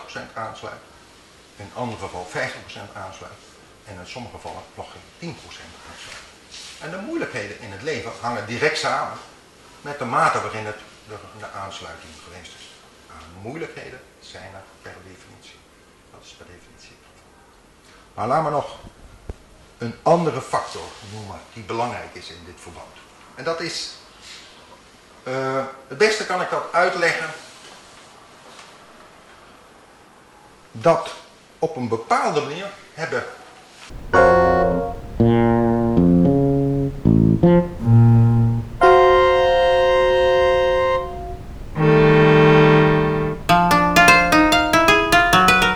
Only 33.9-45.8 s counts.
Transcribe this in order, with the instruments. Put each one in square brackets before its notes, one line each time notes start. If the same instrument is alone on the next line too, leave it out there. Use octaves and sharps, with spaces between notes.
[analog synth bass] F2 [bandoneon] F#4 [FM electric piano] A#4 C#5 F5 [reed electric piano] C5 F#6
[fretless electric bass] A#2
F2
C#3
A1
F3
[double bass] A#2
[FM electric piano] F#4 F5 [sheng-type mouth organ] C5 A#5 C6
[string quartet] D#3 G3 A3
[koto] F3
D4
F4
C5
D#4
F5
E4
G#4
F4
F#3
B4
A#4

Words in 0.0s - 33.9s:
80% aansluit in andere geval 50% aansluit en in sommige gevallen nog geen 10% aansluit. En de moeilijkheden in het leven hangen direct samen met de mate waarin het de, aansluiting geweest is. Maar moeilijkheden zijn er per definitie. Dat is per definitie. Maar laat me nog een andere factor noemen die belangrijk is in dit verband. En dat is, uh, het beste kan ik dat uitleggen dat op een bepaalde manier hebben